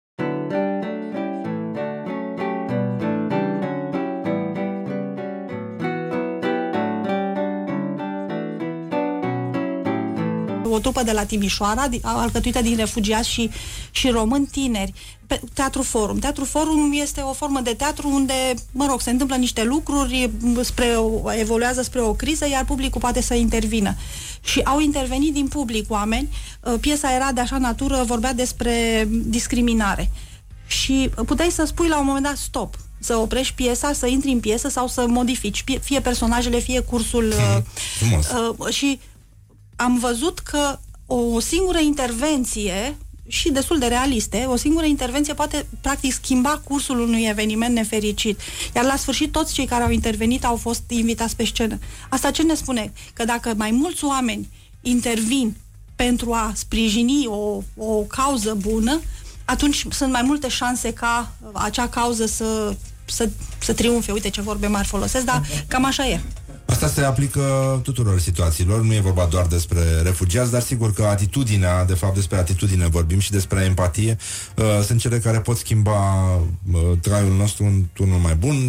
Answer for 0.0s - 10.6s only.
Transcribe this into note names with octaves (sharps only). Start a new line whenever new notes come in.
D3 F#3 B3 E4
G3 D4 G4
F#3 A3 D4
G3 C#4 E4 G4
A2 E3 A3
D3 A3 D4 F#4
F#3 A3 C#4
F#3 A3 C#4 G4
B2 G3 B3
A2 E3 A3 D4
C#3 E3 G3 D4 G4
D3 F#3 C#4 F#4
F#3 C#4 E4 G4
A2 E3 G3 B3 E4
G3 B3 E4 G4
C#3 G3 B3
G3 C#4 F#4
A2 F#3 B3
E3 B3 F#4
F#3 B3 E4
F#3 B3 E4 G4
A2 F#3 A3 D4 F#4
G3 C#4 G4
G3 D4 F#4
D3 G3 C#4 E4
G3 D4 G4
E3 A3 D4 F#4
E3 B3 E4
F#3 B3 D4 F#4
B2 F#3 C#4 F#4
F#3 C#4 E4
A2 F#3 C#4 E4 G4
A2 E3 A3
A2 G3 D4 G4